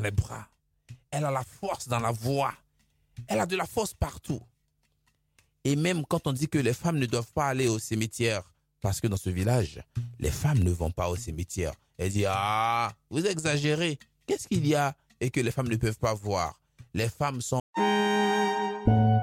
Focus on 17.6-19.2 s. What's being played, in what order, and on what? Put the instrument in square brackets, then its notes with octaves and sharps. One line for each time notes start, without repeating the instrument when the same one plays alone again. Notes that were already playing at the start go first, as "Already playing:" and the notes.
[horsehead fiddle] G#3 G5 [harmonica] A#5
[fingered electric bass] A2 [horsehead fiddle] F#5